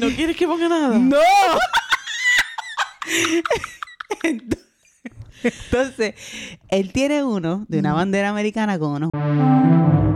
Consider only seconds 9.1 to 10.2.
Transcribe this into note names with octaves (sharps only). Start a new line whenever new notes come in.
D3
C4
E3
G#2 D3
C2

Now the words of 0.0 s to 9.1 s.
no quieres que ponga nada. ¡No! Entonces, él tiene uno de una bandera americana con unos